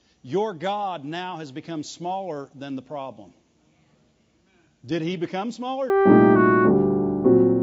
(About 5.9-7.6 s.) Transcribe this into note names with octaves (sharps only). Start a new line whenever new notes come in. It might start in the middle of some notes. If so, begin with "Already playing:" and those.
Already playing: G4
C2 A#2 A3 D#4
F#4
D2 D3 G3 D4 G4
A#2 F#3 C4 F#4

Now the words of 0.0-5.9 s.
your God now has become smaller than the problem. Did he become smaller?